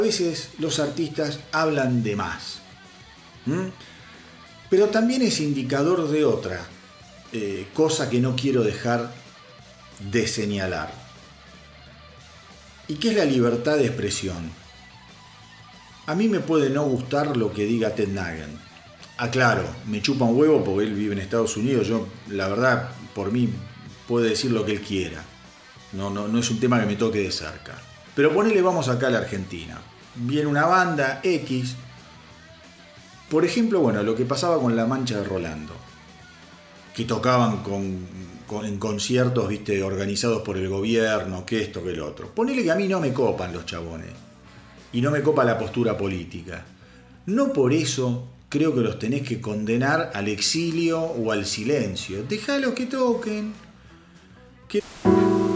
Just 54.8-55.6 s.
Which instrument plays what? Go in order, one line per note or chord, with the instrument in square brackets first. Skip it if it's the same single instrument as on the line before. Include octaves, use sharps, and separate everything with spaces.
[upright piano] A2 G3 F#4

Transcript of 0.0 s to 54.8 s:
veces los artistas hablan de más. ¿Mm? Pero también es indicador de otra eh, cosa que no quiero dejar de señalar. Y que es la libertad de expresión. A mí me puede no gustar lo que diga Ted Nugent. Aclaro, me chupa un huevo porque él vive en Estados Unidos. Yo, la verdad, por mí puede decir lo que él quiera. No, no, no es un tema que me toque de cerca. Pero ponele, vamos acá a la Argentina. Viene una banda X por ejemplo, bueno, lo que pasaba con la mancha de Rolando, que tocaban en conciertos, viste, organizados por el gobierno, que esto, que el otro. Ponele que a mí no me copan los chabones. Y no me copa la postura política. No por eso creo que los tenés que condenar al exilio o al silencio. Déjalos que toquen. Que